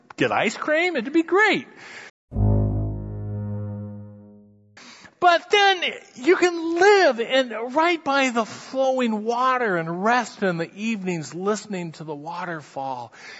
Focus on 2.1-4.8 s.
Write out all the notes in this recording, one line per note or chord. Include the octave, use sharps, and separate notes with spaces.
G#1
G#2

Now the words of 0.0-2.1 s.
get ice cream. It'd be great.